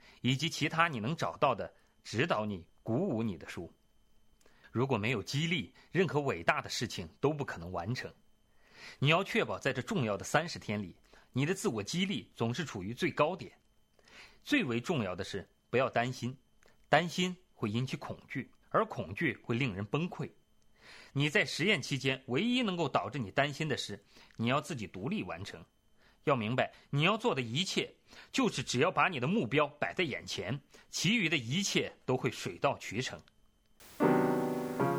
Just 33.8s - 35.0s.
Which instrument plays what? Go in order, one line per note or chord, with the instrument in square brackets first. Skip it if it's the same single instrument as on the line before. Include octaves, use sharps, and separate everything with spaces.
[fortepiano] C3 D#3 F#3 B3 D4
C#3 F3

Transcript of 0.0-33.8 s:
以及其他你能找到的指导你、鼓舞你的书。如果没有激励，任何伟大的事情都不可能完成。你要确保在这重要的三十天里，你的自我激励总是处于最高点。最为重要的是，不要担心，担心会引起恐惧。而恐惧会令人崩溃。你在实验期间，唯一能够导致你担心的是，你要自己独立完成。要明白，你要做的一切，就是只要把你的目标摆在眼前，其余的一切都会水到渠成。